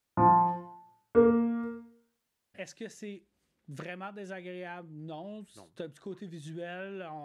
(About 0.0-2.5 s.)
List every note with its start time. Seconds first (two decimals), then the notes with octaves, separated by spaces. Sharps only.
0.17 F3
1.15 A#3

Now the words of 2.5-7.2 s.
Est-ce que c'est vraiment désagréable? Non. C'est un petit côté visuel.